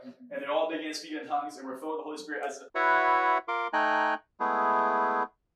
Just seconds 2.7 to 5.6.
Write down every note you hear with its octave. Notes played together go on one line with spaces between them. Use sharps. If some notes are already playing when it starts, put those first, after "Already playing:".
E4 F#4 B4 C#5 E5 F#5
F4 A#4 C6 D6
A3 D#4 G5 G#5 A#5 F#6
G#3 A3 B3 E4 G#4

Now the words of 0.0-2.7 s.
Mm-hmm. And they all began speaking in tongues and were filled with the Holy Spirit as,